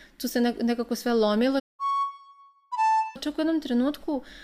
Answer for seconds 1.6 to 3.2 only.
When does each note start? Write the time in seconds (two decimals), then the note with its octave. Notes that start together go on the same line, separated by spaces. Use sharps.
1.80 C#6
2.72 B5
2.77 A5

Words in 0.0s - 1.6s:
tu se nekako sve lomilo.